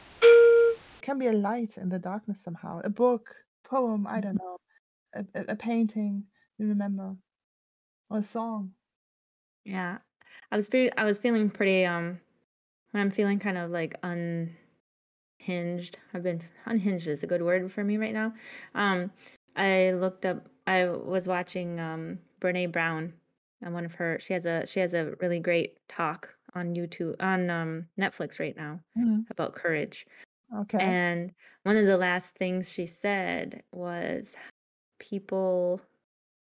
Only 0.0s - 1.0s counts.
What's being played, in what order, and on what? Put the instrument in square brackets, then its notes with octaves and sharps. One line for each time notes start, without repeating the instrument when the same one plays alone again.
[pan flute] A#4